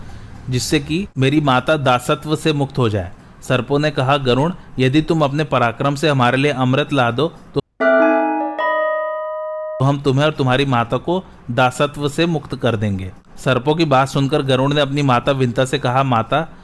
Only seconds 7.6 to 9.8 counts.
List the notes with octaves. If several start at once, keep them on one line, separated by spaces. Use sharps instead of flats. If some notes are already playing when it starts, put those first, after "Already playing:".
C4 A4 E5 D6 F6 F#6
D#4 G#5
D5
D#5 B5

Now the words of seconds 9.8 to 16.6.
हम तुम्हें और तुम्हारी माता को दासत्व से मुक्त कर देंगे। सर्पों की बात सुनकर गरुण ने अपनी माता विंता से कहा, माता